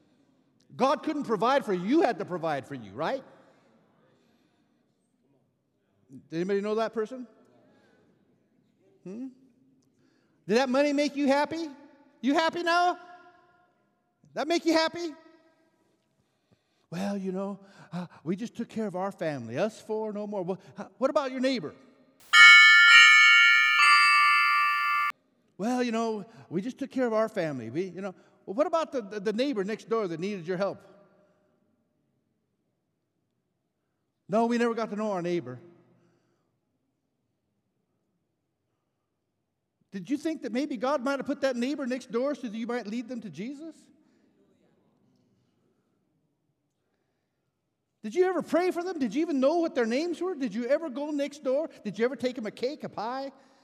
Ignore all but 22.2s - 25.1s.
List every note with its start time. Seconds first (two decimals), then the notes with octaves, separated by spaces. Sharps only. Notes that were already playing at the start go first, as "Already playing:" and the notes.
22.33 D#6 F6 A6 A#6 C#7 F#7
22.88 E6 A#6 D7 F7
23.79 D6 C7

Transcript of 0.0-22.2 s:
God couldn't provide for you, you had to provide for you, right? Did anybody know that person? Hmm? Did that money make you happy? You happy now? That make you happy? Well, you know, uh, we just took care of our family, us four, no more. Well, uh, what about your neighbor?